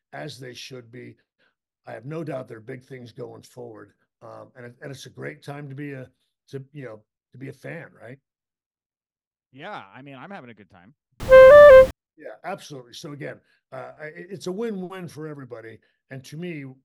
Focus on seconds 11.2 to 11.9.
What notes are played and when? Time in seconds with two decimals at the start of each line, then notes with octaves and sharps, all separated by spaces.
11.31 C5
11.50 D5
11.70 C5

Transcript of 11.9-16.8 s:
Yeah, absolutely. So again, uh, it's a win-win for everybody, and to me,